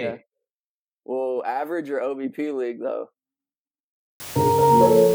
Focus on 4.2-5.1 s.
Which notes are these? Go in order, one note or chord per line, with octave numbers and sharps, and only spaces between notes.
C#3 A#4
A#4
F3 A#3
A4 C#5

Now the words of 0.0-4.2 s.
Yeah. Well, average or OBP league though.